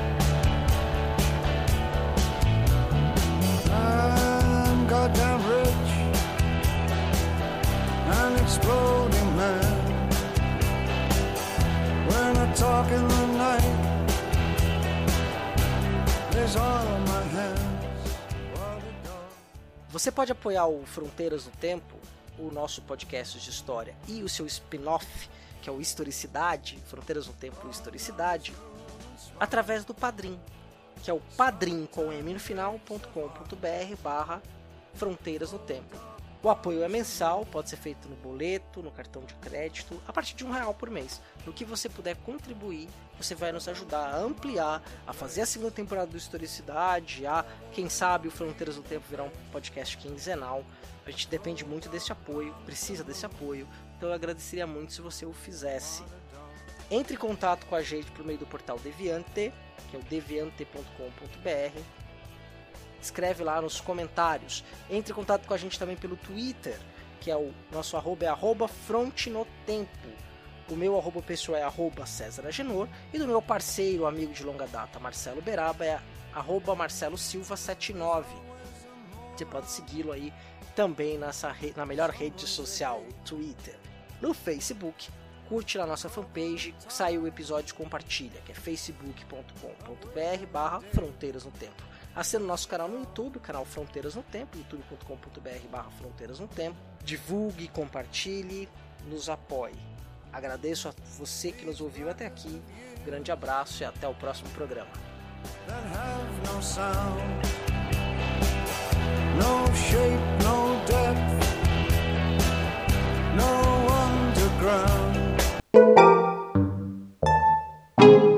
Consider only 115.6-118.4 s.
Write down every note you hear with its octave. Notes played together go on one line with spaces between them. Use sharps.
A3 B4
F3 G4 A#4 D6 D#7
G2
D#2 A5
B2 D#3 G3 G#3 C4 G#4